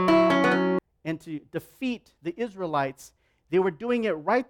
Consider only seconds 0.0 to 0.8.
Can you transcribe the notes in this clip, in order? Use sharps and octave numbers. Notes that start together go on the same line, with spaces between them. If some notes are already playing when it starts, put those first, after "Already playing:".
Already playing: F#3
E4
C#4
B3
C#4